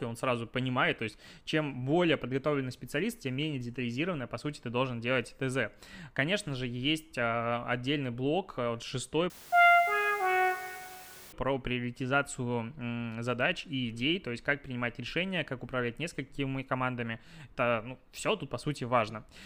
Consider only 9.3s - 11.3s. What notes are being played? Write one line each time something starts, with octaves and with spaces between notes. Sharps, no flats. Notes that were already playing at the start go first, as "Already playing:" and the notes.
F5
G#4
F#4